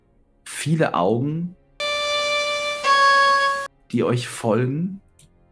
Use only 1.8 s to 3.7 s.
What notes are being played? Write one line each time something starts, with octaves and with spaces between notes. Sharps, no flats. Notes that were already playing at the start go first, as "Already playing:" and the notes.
Already playing: D5
C#5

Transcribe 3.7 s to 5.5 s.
die euch folgen